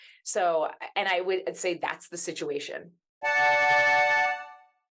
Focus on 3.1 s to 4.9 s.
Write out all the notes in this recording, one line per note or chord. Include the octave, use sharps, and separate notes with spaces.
D5 F#5 A5